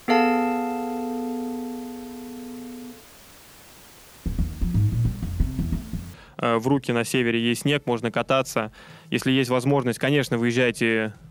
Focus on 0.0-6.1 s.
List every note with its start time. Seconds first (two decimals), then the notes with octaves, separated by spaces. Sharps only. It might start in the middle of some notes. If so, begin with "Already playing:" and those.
0.08 B3 G#4 A4 F5 A5
4.26 D1
4.39 D#2
4.61 F3
4.74 G#2
4.92 A#2
5.05 G3
5.22 F1
5.40 C3
5.59 E2
5.72 A3
5.93 F2